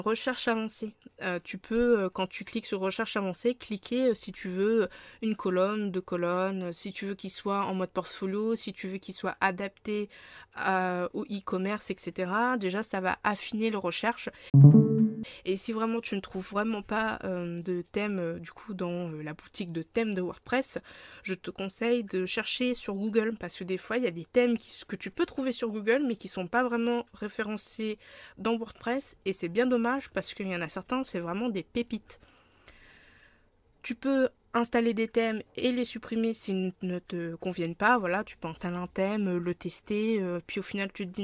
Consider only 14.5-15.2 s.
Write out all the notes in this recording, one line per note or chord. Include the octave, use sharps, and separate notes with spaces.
C#3
D3
A3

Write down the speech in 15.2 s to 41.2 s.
Et si vraiment tu ne trouves vraiment pas de thème, du coup, dans la boutique de thèmes de WordPress, je te conseille de chercher sur Google parce que des fois, il y a des thèmes que tu peux trouver sur Google mais qui sont pas vraiment référencés dans WordPress et c'est bien dommage parce qu'il y en a certains, c'est vraiment des pépites. Tu peux installer des thèmes et les supprimer s'ils ne te conviennent pas. Voilà, tu peux installer un thème, le tester, euh, puis au final tu te dis